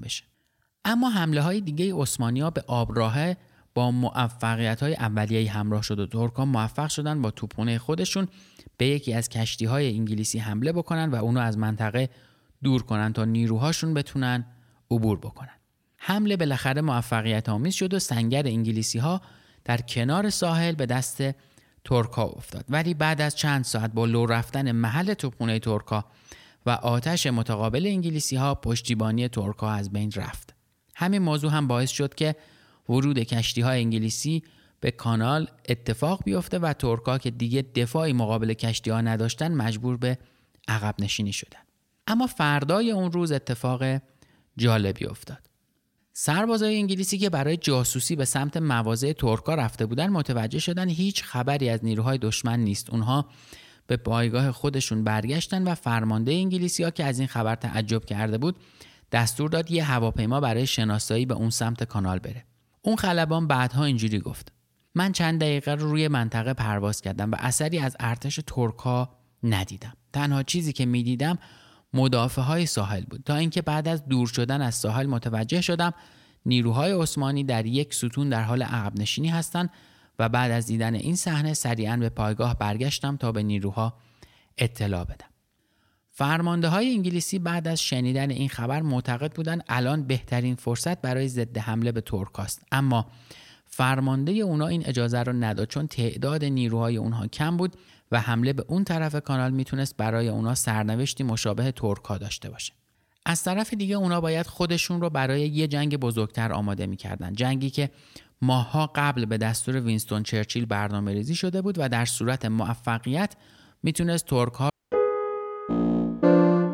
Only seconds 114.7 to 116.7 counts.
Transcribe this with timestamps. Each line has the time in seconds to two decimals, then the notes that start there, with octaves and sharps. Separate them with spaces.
114.92 G#4 B4
115.69 A#1
116.23 F3 D4 B4 C5